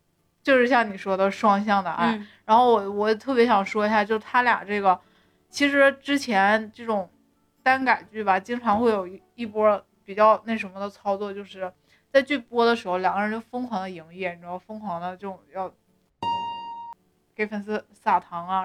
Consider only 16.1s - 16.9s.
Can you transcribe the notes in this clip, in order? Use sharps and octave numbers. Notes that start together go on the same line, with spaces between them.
A#5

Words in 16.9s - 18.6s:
给粉丝撒糖啊。